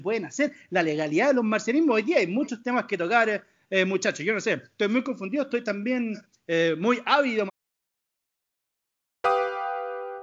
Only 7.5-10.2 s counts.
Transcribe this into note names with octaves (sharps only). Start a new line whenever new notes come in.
G4 B4 F5 G5 D6 D#6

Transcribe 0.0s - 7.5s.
pueden hacer, la legalidad de los marcianismos. Hoy día hay muchos temas que tocar, eh, muchachos. Yo no sé, estoy muy confundido, estoy también eh, muy ávido,